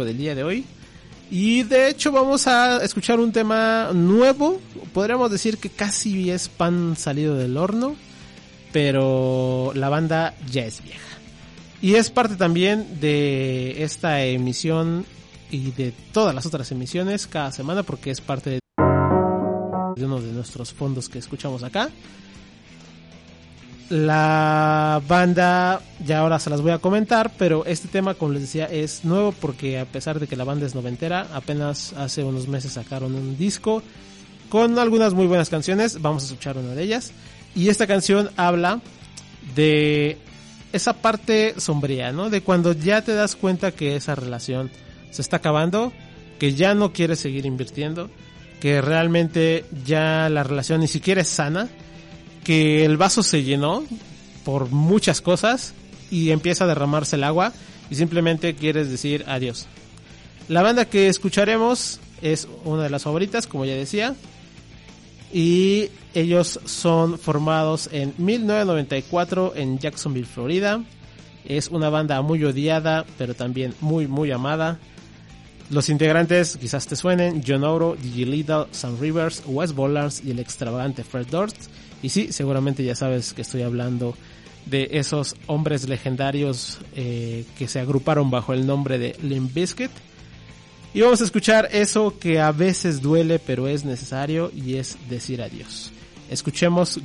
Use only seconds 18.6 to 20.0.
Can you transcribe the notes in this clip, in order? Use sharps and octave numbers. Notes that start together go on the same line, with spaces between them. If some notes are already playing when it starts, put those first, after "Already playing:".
F#2 C#3 F#3 D#4
G#2 F#3
G#2 F#3
F#3 F#4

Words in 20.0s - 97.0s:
de uno de nuestros fondos que escuchamos acá. La banda, ya ahora se las voy a comentar, pero este tema, como les decía, es nuevo porque a pesar de que la banda es noventera, apenas hace unos meses sacaron un disco con algunas muy buenas canciones. Vamos a escuchar una de ellas. Y esta canción habla de esa parte sombría, ¿no? De cuando ya te das cuenta que esa relación se está acabando, que ya no quieres seguir invirtiendo, que realmente ya la relación ni siquiera es sana, que el vaso se llenó por muchas cosas y empieza a derramarse el agua y simplemente quieres decir adiós. La banda que escucharemos es una de las favoritas, como ya decía, y ellos son formados en 1994 en Jacksonville, Florida. Es una banda muy odiada, pero también muy, muy amada. Los integrantes quizás te suenen, John Oro, Digi Little, Sam Rivers, Wes Bollars y el extravagante Fred Durst. Y sí, seguramente ya sabes que estoy hablando de esos hombres legendarios eh, que se agruparon bajo el nombre de Limp Bizkit. Y vamos a escuchar eso que a veces duele pero es necesario y es decir adiós. Escuchemos